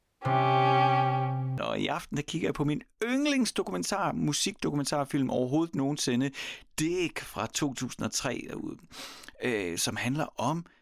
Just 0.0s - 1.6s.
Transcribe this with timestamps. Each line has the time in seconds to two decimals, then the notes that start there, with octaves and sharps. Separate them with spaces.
0.25 C3 C#4 G4